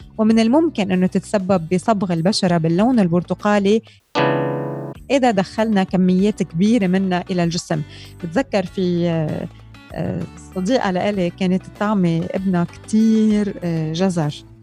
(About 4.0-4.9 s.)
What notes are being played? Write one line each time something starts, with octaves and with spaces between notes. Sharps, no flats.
C#2 C#3 E3 B3 D4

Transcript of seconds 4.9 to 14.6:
إذا دخلنا كميات كبيرة منها إلى الجسم. بتذكر في آه، صديقة لإلي كانت طعمة ابنها كتير آه، جزر.